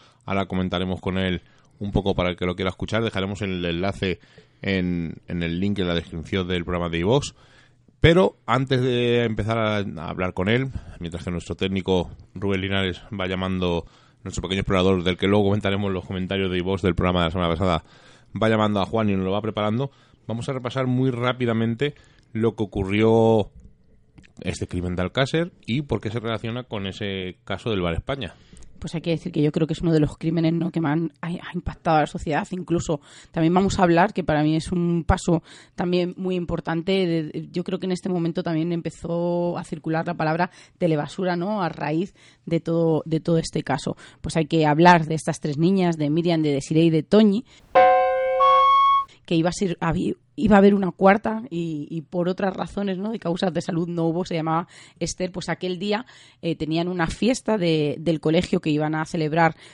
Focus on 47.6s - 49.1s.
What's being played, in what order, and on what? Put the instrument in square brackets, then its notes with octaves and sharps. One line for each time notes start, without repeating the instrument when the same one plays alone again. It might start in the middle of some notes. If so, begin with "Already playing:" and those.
[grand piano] C5 F#5
[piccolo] C#6